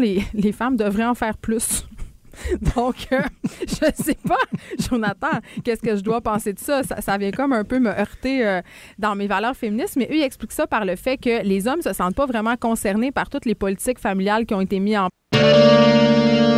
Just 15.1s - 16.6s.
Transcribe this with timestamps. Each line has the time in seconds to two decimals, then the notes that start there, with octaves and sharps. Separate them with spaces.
15.33 D2 D3 A#3
15.43 A3
15.53 A#3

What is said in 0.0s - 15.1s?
les, les femmes devraient en faire plus. Donc, euh, je sais pas, Jonathan, qu'est-ce que je dois penser de ça? Ça, vient comme un peu me heurter euh, dans mes valeurs féministes, mais eux, ils expliquent ça par le fait que les hommes se sentent pas vraiment concernés par toutes les politiques familiales qui ont été mises en